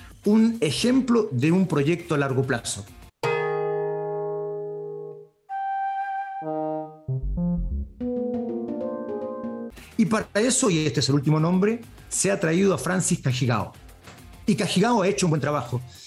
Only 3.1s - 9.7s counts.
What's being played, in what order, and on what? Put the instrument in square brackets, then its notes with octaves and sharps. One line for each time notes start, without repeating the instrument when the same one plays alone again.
[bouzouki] D#3 G#4
[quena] G5
[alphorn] D#3
[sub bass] C3
G1
F3
F1
C#2
[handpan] B3
A3
A#3
F4
D4
C5
G#4
C5
A#3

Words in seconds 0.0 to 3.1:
un ejemplo de un proyecto a largo plazo.